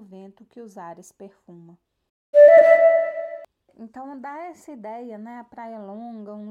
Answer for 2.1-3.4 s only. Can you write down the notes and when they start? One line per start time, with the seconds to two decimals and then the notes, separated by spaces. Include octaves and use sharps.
2.35 D5
2.48 E5
2.58 D5
2.62 E5